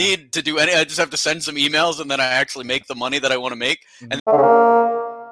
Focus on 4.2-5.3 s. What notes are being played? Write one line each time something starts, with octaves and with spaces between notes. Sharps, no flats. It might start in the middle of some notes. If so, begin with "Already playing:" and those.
A3
D3
C#3
A#3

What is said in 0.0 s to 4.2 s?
need to do any. I just have to send some emails, and then I actually make the money that I want to make. And Mm-hmm.